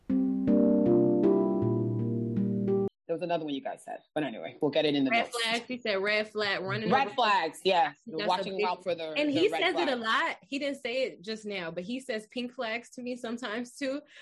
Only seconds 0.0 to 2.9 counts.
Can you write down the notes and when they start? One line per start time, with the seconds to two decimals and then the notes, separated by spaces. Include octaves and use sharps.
0.10 G3 C4
0.47 G3 A#3 D4
0.86 C3 D4 F4
1.23 G3 E4 G4
1.62 A#2
1.99 A#3
2.37 G3
2.68 G4